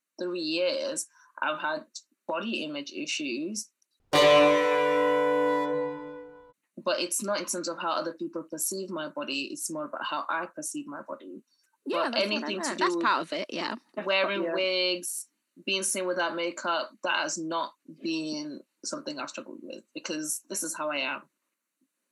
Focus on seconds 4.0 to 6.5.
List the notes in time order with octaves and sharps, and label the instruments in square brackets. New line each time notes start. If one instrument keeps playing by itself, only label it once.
[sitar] D3 D5 [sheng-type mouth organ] B4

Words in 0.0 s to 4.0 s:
three years, I've had body image issues,